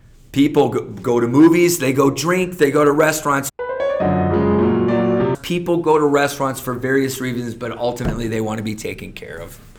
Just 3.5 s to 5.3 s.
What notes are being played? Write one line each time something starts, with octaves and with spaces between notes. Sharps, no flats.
B4
C5
C#5
D5
F#2 D3 F3 D#5
F#2 C#3 F3 G#3
A#2 F#3
A#2 F#3 D5
C3 F3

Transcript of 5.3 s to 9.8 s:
People go to restaurants for various reasons, but ultimately they want to be taken care of.